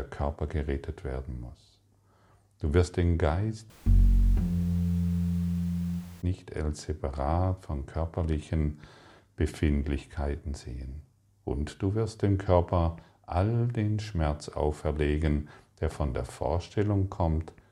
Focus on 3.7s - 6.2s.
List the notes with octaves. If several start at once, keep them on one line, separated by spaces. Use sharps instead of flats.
F#1
F2